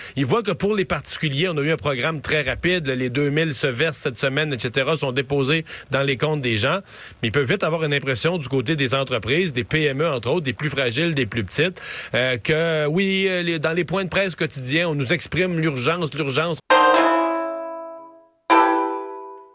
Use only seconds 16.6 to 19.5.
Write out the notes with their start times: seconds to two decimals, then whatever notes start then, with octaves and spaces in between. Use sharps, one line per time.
16.70 D3 D#3 D#4 C5
16.94 C#3 G#3 E4
18.50 E4 G4 A4 B4